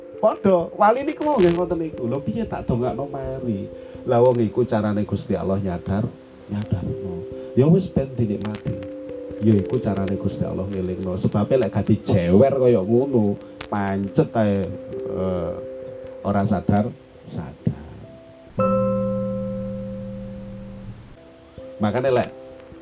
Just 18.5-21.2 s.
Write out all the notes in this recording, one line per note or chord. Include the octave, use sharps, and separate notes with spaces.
A#2 G3 C5 E6